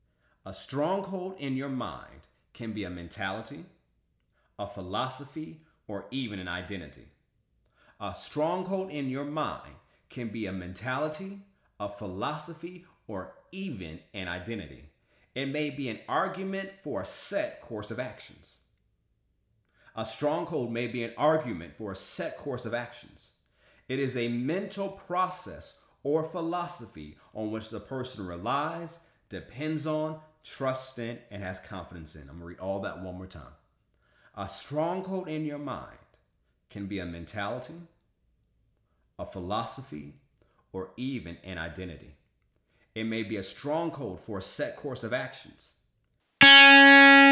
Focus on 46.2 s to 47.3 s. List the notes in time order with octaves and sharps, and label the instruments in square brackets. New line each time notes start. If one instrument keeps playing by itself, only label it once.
[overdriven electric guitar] C#4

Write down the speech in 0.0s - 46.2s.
A stronghold in your mind can be a mentality, a philosophy, or even an identity. A stronghold in your mind can be a mentality, a philosophy, or even an identity. It may be an argument for a set course of actions. A stronghold may be an argument for a set course of actions. It is a mental process or philosophy on which the person relies, depends on, trusts in, and has confidence in. I'm to read all that one more time. A stronghold in your mind can be a mentality, a philosophy, or even an identity. It may be a stronghold for a set course of actions.